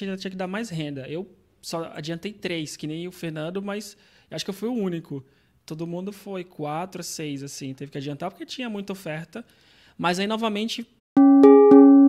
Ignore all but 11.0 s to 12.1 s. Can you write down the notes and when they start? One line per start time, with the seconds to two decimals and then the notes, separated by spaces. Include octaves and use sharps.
11.17 C#4
11.43 G#4
11.71 C#4